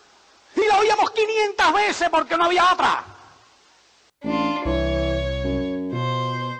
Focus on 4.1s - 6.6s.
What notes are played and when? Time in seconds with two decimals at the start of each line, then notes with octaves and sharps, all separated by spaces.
4.24 A1 D4 F4
4.65 C2 E3 C#5
5.44 F#2
5.92 B2 F3 C5